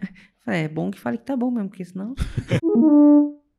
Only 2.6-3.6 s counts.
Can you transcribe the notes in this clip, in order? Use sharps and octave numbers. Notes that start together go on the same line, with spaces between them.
E4
G#4
A#3
D#4
D4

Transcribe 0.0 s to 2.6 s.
é bom que fale que tá bom mesmo, porque senão.